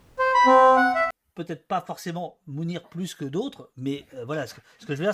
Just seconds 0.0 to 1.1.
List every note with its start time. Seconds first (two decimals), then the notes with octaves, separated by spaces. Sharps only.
0.19 C5
0.34 B5
0.46 C4
0.76 F#5
0.95 E5